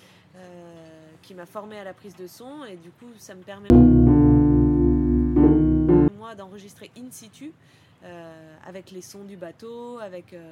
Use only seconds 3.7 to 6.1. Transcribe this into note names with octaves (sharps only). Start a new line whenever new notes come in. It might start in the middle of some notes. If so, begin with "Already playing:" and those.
Already playing: C2 B2 D#3 B3 F4
D3
D3
D#3
D3 F3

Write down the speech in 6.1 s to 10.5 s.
moi d'enregistrer in situ euh, avec les sons du bateau, avec